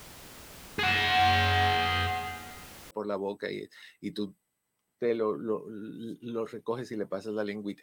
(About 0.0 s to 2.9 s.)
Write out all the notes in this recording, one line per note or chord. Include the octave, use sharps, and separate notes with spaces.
G#4 F#5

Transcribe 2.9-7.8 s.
por la boca y, y tú te lo, lo, lo, recoges y le pasas la lengüita.